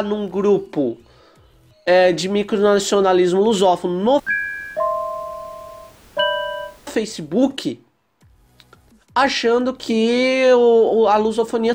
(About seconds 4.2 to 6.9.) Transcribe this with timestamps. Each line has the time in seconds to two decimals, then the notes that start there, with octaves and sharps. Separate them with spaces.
4.27 G6 G#6 D7
4.77 D#5 E5 C6
6.17 D5 D#5 B5 G6 F#7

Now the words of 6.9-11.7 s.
Facebook achando que o, a lusofonia